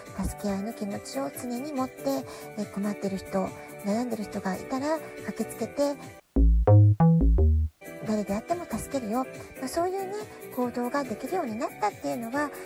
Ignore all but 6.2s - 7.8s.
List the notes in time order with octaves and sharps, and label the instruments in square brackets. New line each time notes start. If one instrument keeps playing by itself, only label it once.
[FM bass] A1
G#2
E3
A1
D#2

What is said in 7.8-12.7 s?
誰であっても助けるよ。まあ、そういうね、行動ができるようになったっていうのは、